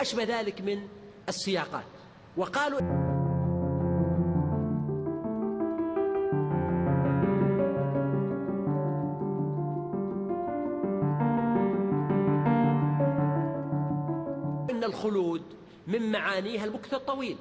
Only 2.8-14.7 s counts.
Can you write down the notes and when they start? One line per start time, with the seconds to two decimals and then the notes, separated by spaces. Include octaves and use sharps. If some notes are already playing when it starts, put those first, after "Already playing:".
Already playing: F2
2.90 C#3
3.08 C#3
3.25 F2
3.44 F2
3.62 C#3
3.80 F2
3.98 E3
4.16 F2
4.35 D3
4.52 A3
4.70 D3
4.88 G4
5.06 E4
5.24 A3
5.42 G4
5.60 E4
5.78 E4
5.96 G4
6.15 G4
6.32 D3
6.51 F2
6.68 F2
6.86 C#3
7.05 C#3
7.22 G3
7.41 G3
7.59 C#4
7.77 C#3
7.95 C#4
8.13 G3
8.31 C#4
8.48 G3
8.67 D3
8.84 F4
9.03 D3
9.21 G3
9.39 D3
9.57 F4
9.75 F4
9.93 G3
10.11 G3
10.29 F4
10.48 D4
10.65 D4
10.83 G3
11.02 D3
11.20 A#3
11.37 A#3
11.55 G3
11.73 G3
11.92 D3
12.10 G3
12.27 D3
12.46 A#3
12.64 D3
12.82 D3
13.00 C#4
13.18 D3
13.35 E4
13.54 C#4
13.72 D3
13.90 D3
14.08 E4
14.26 C#4
14.44 D3